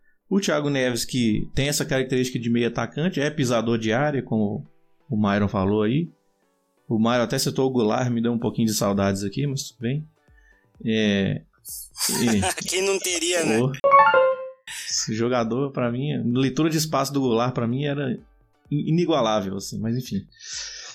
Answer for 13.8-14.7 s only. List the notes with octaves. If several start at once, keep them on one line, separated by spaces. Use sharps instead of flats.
C#5
C#6
A5
F6
C5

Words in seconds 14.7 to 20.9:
Esse jogador, para mim, leitura de espaço do Goulart, para mim, era inigualável, assim, mas enfim.